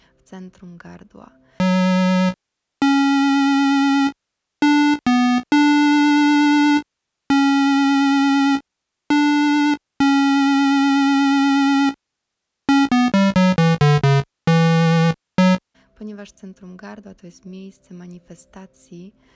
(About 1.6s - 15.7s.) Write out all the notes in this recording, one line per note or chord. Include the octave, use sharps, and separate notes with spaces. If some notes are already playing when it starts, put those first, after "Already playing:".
Already playing: F#3
C#4
D4
B3
D4
C#4
D4
C#4
C#4
B3
G3
F#3
E3
D3
C#3
E3
F#3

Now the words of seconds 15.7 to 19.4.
ponieważ centrum gardła to jest miejsce manifestacji,